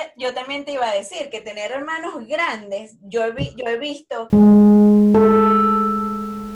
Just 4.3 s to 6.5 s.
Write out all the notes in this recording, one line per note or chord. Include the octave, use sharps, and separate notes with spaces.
G#3
A4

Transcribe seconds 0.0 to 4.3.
yo también te iba a decir, que tener hermanos grandes, yo he, yo he visto